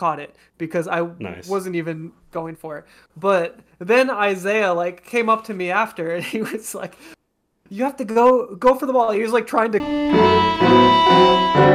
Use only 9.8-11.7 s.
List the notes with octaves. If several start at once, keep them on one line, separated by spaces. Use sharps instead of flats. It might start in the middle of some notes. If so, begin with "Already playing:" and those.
Already playing: D4
F#2 F#3 A3 E4
A2 F#3 B3 E4 F#4 C5
F#3 C4 F#4
D3 G3 C4 F#4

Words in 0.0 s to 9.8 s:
caught it because I Nice. wasn't even going for it. But then Isaiah like came up to me after, and he was like, "You have to go go for the ball." He was like trying to